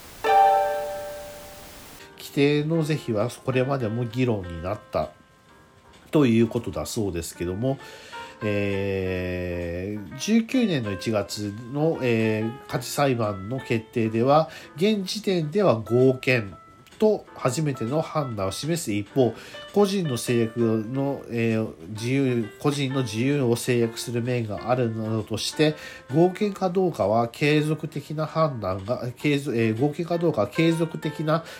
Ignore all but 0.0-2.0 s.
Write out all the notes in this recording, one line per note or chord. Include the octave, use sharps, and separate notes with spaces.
A4 D5 G5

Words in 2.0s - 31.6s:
規定の是非はこれまでも議論になった。ということだそうですけども、えー19年の1月の、えー家事裁判の決定では現時点では合憲 と初めての判断を示す一方、個人の制約の、えー、自由、個人の自由を制約する面があるなどとして、合憲かどうかは継続的な判断が、継続え、合憲かどうかは継続的な